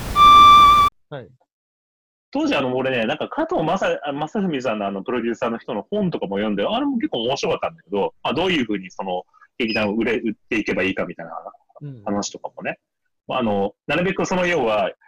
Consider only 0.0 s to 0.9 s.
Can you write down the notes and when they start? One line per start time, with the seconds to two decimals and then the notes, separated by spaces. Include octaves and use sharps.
0.17 D6